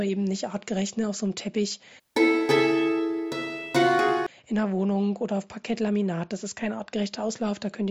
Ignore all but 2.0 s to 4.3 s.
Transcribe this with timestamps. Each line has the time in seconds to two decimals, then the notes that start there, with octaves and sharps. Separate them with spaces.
2.16 E4 A4
2.49 G#4 A4 E5 A5
3.32 E5
3.74 F4 F#4 F#5
3.99 G#4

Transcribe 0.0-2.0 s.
eben nicht artgerecht ne, auf so einem Teppich